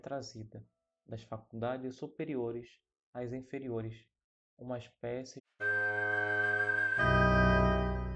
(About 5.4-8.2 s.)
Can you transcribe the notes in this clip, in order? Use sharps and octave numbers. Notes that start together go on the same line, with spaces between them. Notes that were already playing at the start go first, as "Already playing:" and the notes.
G#2 G6
B1 F#2 E4 G4 D#5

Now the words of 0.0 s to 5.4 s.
trazida das faculdades superiores às inferiores uma espécie